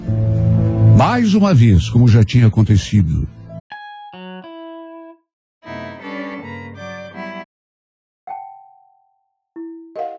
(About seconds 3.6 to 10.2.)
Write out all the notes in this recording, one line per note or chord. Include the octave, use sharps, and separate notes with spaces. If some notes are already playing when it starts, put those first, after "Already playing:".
G#5
F#3
E4
F#2 C3 A3 B3 D#4 E4
G3 C#4 D4 A4 B4 D5
G2 C#3 A#3 B4 A#5
F#3 D5 D6 G6
F#3 G3 B3 E4
F#5 G5 A5
E4
G4 A#4 D#5 F5 F#5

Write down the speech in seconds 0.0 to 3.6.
Mais uma vez, como já tinha acontecido